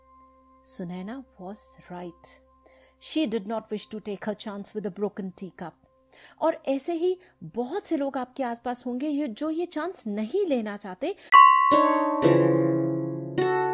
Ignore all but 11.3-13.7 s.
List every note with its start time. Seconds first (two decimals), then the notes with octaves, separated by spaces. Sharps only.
11.32 C6 C#6 B6
11.71 D4 D#4 C#5
12.22 C#3 E3 F3
13.38 F#4 A4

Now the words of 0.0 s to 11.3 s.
Sunaina was right she did not wish to take her chance with a broken tea cup और ऐसे ही बहुत से लोग आपके आसपास होंगे जो ये चांस नहीं लेना चाहते